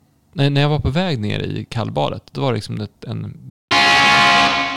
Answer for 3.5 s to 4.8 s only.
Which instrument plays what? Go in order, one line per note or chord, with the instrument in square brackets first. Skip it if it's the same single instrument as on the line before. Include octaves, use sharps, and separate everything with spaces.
[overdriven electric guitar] C#4 F4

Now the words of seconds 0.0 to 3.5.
Nej, när jag var på väg ner i kallbadet, då var det liksom ett, en